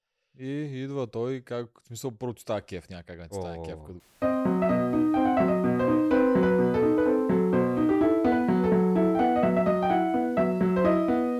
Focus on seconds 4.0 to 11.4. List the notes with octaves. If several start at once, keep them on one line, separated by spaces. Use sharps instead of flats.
C4 D#5
F#3
E5
B2 D#5
D#4
C4 G5
F#5
F#3 E5
D#5
B2
C5
D#4
C4 B4
F#3
B4
B2
A4
D#4
B4
C4 A4
F#3 A4
B2 C5
D#4
G4
E4 A4
B3
B4
F#3
A4
F#3
E4 A4
G5
B3 F#5
D#5
F#3 E5
E5
F#3 D#5
G5
E4 F#5
B3
F#3 E5
F#3
C5
E4 D#5
B3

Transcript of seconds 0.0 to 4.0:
И идва той, как, в смисъл, първо ти става кеф, някак да ти стане кеф, като